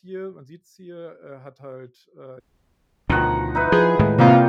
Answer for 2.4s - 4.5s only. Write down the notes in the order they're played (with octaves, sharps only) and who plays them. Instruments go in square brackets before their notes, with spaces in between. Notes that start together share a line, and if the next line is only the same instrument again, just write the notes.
[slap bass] D2 B2 [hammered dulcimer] D#3 F3 F#5
[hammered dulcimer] D#4 E4 B4
[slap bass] F3 [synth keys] G#4
[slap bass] A2 D#3 G#3
[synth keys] C3 A#3 F4 [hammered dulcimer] G3 D#4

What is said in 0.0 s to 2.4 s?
hier, man sieht's hier, äh, hat halt, äh,